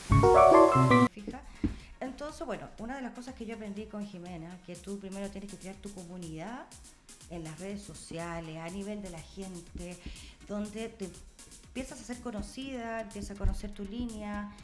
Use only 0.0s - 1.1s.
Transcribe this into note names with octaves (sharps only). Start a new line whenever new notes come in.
G1 C2 G#2 C#3 C#6
F#4 A#4
C#5 D5 E5 F#5 C#6 D6
E4 F#4 C#5 D5 A5 C6
C3 C6 E6
A#2 B3 C6 D6 B6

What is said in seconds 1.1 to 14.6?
fijas? Entonces, bueno, una de las cosas que yo aprendí con Jimena, que tú primero tienes que crear tu comunidad en las redes sociales, a nivel de la gente, donde te empiezas a ser conocida, empiezas a conocer tu línea,